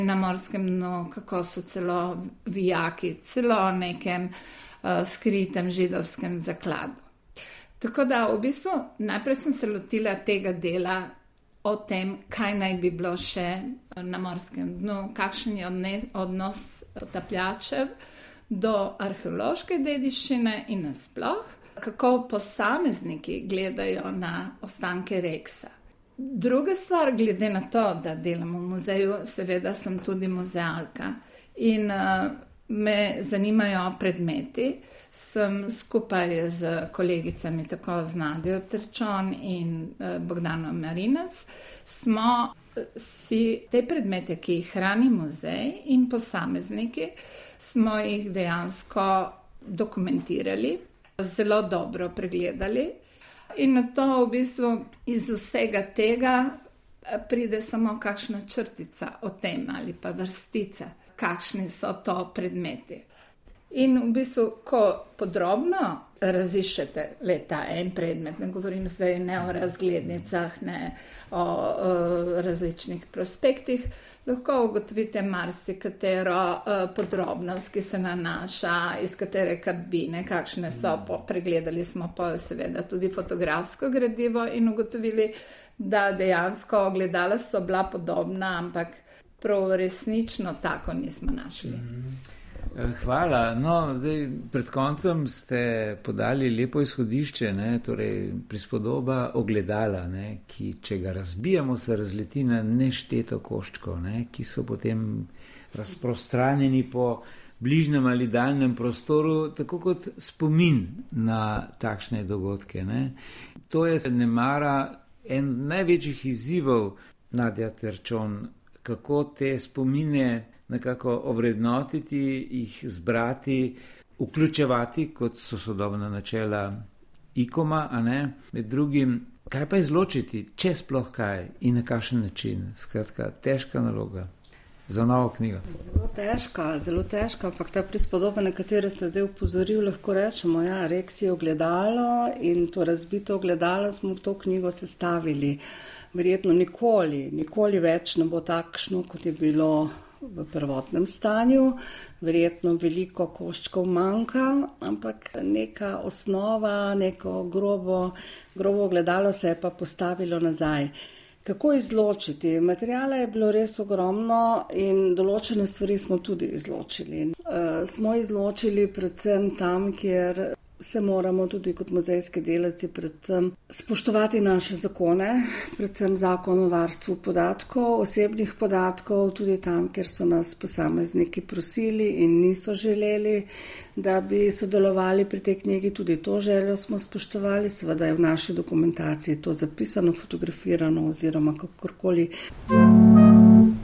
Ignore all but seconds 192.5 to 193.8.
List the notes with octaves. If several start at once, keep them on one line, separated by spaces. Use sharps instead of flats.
A2 F#3 A3 C5
D#5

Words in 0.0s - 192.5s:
na morskem dnu, kako so celo vijaki, celo v nekem uh, skritem židovskem zakladu. Tako da v bistvu najprej sem se lotila tega dela o tem, kaj naj bi bilo še na morskem dnu, kakšen je odnos potapljačev do arheološke dediščine in nasploh. kako posamezniki gledajo na ostanke Reksa. Druga stvar, glede na to, da delam v muzeju, seveda sem tudi muzealka in uh, me zanimajo predmeti. Sem skupaj z kolegicami, tako z Nadijo Trčon in uh, Bogdanom Marinac, smo si te predmete, ki jih hrani muzej in posamezniki, smo jih dejansko dokumentirali, zelo dobro pregledali. In na to v bistvu iz vsega tega eh, pride samo kakšna črtica o tem ali pa vrstica, kakšni so to predmeti. In v bistvu, ko podrobno raziščete le ta en predmet, ne govorim zdaj ne o razglednicah, ne o, o različnih prospektih, lahko ugotovite marsikatero podrobnost, ki se nanaša, iz katere kabine, kakšne so, po, pregledali smo pa seveda tudi fotografsko gradivo in ugotovili, da dejansko ogledala so bila podobna, ampak prav resnično tako nismo našli. Mm -hmm. Eh, hvala. No, zdaj, pred koncem ste podali lepo izhodišče, ne, torej prispodoba ogledala, ne, ki, če ga razbijamo, se razleti na nešteto koščko, ne, ki so potem razprostranjeni po bližnjem ali daljnem prostoru, tako kot spomin na takšne dogodke. Ne. To je ne mara en največjih izzivov Nadja Terčon, kako te spomine nekako ovrednotiti, jih zbrati, vključevati, kot so sodobna načela ikoma, a ne med drugim. Kaj pa izločiti, če sploh kaj in na kakšen način? Skratka, težka naloga. Za novo knjigo. Zelo težka, zelo težka, ampak ta prispodoba, na katero ste zdaj upozorili, lahko rečemo, ja, Reksi ogledalo in to razbito ogledalo smo v to knjigo sestavili. Verjetno nikoli, nikoli več ne bo takšno, kot je bilo v prvotnem stanju, verjetno veliko koščkov manjka, ampak neka osnova, neko grobo, grobo gledalo se je pa postavilo nazaj. Kako izločiti? Materijala je bilo res ogromno in določene stvari smo tudi izločili. E, smo izločili predvsem tam, kjer se moramo tudi kot muzejski delavci predvsem spoštovati naše zakone, predvsem zakon o varstvu podatkov, osebnih podatkov, tudi tam, kjer so nas posamezniki prosili in niso želeli, da bi sodelovali pri tej knjigi, tudi to željo smo spoštovali, seveda je v naši dokumentaciji to zapisano, fotografirano oziroma kakorkoli